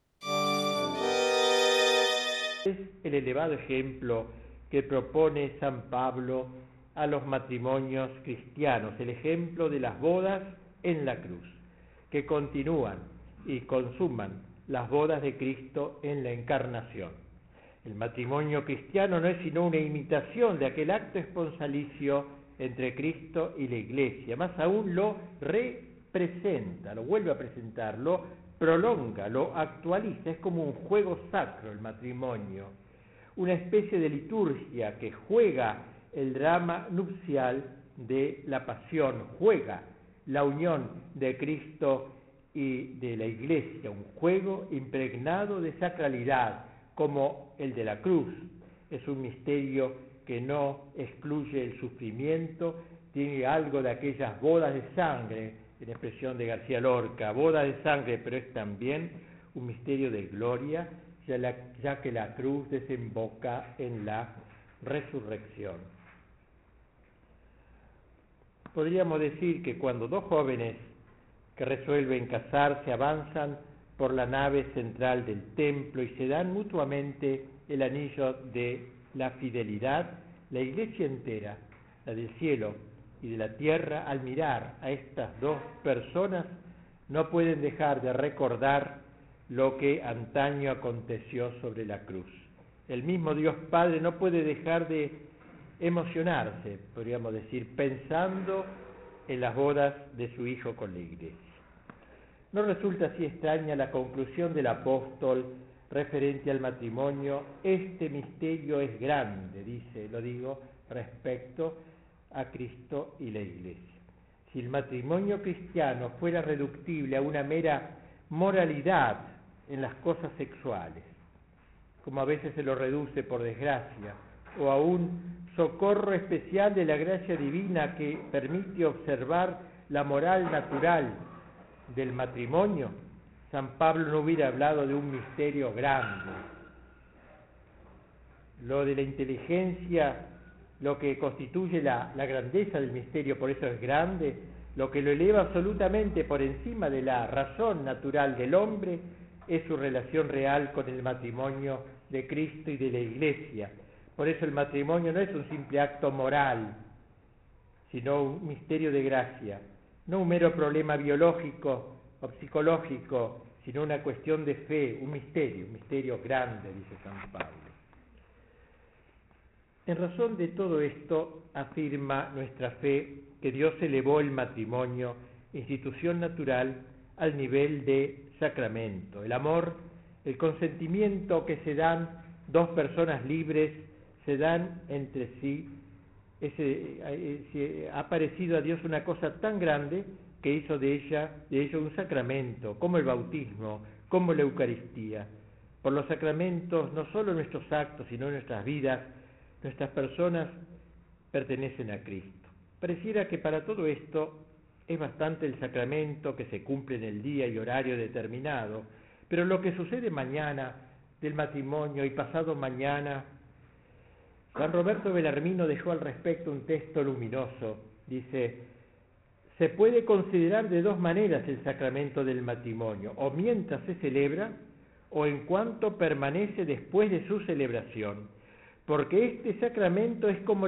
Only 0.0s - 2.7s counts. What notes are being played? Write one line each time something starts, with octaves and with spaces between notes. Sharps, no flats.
D3 G3 D6
F2 C3 D4
B3 G4 A#4 D#5 A6